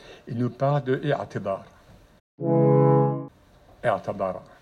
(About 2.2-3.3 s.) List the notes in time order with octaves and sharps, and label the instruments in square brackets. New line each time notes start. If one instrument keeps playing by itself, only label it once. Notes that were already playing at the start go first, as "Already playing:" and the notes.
[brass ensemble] C#3 E3 G#3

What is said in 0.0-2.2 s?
il nous parle de i'atibar.